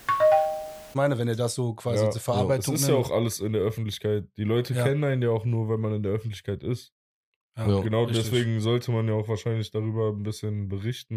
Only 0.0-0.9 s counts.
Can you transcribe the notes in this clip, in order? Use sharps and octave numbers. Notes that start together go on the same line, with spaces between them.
C#6
D#5
G5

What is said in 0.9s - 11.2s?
meine? Wenn ihr das so quasi Ja, zur Verarbeitung Es ist ja nimmt. auch alles in der Öffentlichkeit. Die Leute Ja. kennen einen ja auch nur, wenn man in der Öffentlichkeit ist. Ja, genau richtig. deswegen sollte man ja auch wahrscheinlich darüber ein bisschen berichten,